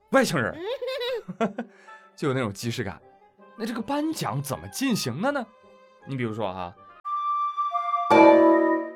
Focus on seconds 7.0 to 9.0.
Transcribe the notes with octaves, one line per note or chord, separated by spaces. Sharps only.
D6
F5
A#3 E4 F#4 C5 D5 D#5 A5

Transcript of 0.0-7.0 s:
外星人，就有那种即视感。那这个颁奖怎么进行的呢？你比如说哈，